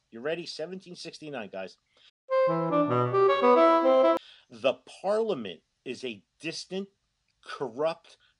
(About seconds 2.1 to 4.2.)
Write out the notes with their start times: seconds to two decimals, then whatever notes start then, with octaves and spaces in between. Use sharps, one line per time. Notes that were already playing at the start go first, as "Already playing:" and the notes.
2.30 C5
2.48 E3
2.71 D4
2.88 B2
3.12 G4
3.29 C#5
3.42 B3
3.56 E4
3.84 C4
4.03 E4